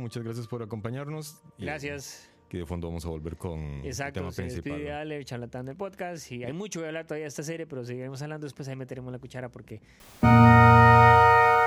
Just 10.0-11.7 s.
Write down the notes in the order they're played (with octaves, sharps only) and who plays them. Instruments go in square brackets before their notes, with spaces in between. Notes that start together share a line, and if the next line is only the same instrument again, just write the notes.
[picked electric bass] F2 A#2 A#3 [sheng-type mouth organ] A#4 D#5 F#5